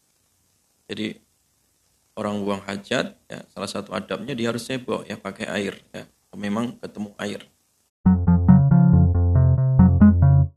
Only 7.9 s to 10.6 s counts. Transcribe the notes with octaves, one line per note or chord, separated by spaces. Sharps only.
F2 F#3
F2 F3
C#3 F#3
C#3 F3
F2
F2
C3
C3
F2 F#3
F2 G#3
C#3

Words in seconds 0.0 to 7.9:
Jadi orang buang hajat, ya, salah satu adabnya dia harus cebok ya pakai air ya. Memang ketemu air.